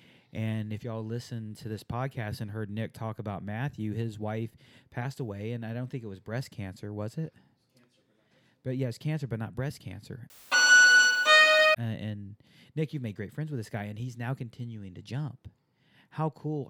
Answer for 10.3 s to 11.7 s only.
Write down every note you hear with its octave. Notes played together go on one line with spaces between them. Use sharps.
F#6
D#5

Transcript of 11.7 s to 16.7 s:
Uh, and Nick, you've made great friends with this guy, and he's now continuing to jump. How cool!